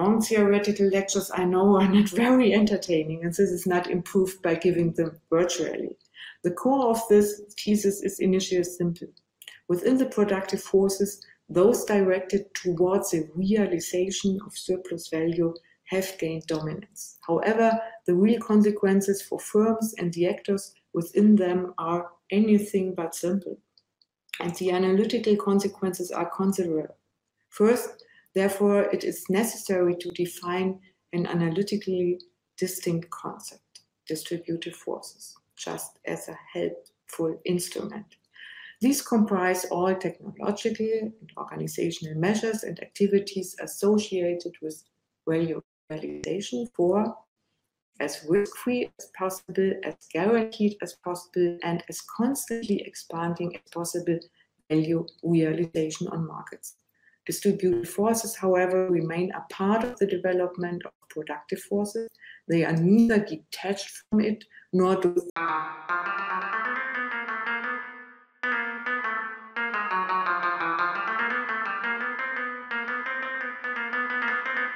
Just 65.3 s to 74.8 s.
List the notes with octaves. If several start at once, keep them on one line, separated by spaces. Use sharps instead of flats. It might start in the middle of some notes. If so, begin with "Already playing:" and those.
E3
D#3
F3
G3
G3
F#3
G3
A3
B3
C4
B3
A#3
A3
A#3
B3
B3
A#3
B3
A3
A#3
G#3
F#3
F#3
F3
F3
E3
F3
G3
A3
A#3
B3
A3
G3
A#3
B3
C4
B3
A#3
B3
C4
C4
B3
B3
A#3
B3
B3
A#3
B3
C4
B3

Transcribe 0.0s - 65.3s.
Long theoretical lectures, I know, are not very entertaining, and this is not improved by giving them virtually. The core of this thesis is initially simple. Within the productive forces, those directed towards the realization of surplus value have gained dominance. However, the real consequences for firms and the actors within them are anything but simple. And the analytical consequences are considerable. First, therefore, it is necessary to define an analytically distinct concept, distributive forces, just as a helpful instrument. These comprise all technological and organizational measures and activities associated with value realization for as risk-free as possible, as guaranteed as possible, and as constantly expanding as possible value realization on markets. Distributed forces, however, remain a part of the development of productive forces. They are neither detached from it nor do,